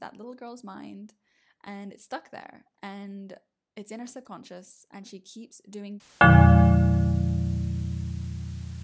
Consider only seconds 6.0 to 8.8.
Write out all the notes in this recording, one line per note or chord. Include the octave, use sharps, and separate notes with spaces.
E2 A#2 D3 F3 G#3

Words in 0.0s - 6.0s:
that little girl's mind and it's stuck there. And it's in her subconscious, and she keeps doing